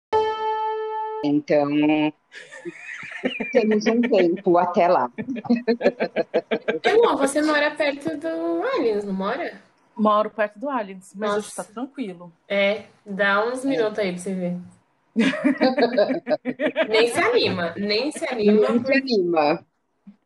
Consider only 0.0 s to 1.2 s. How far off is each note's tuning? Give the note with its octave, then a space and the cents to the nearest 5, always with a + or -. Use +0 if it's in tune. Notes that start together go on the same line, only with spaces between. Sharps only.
A4 -20